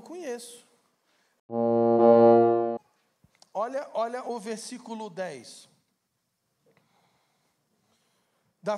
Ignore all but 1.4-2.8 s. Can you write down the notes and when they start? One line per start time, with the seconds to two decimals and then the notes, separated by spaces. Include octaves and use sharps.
1.51 A#2
1.99 A#2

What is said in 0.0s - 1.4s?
eu conheço.